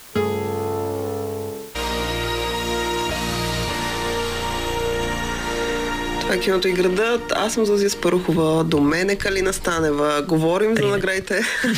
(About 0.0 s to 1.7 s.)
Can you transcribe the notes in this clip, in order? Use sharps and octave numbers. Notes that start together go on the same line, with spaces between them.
C#2 G2 A3 G#4 A4